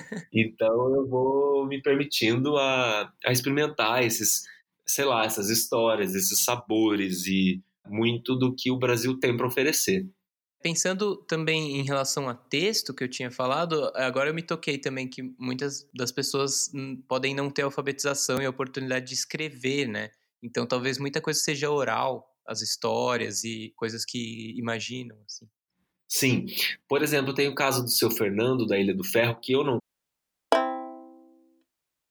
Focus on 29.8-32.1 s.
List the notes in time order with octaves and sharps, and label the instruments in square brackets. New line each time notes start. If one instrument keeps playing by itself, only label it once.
[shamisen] C4 E4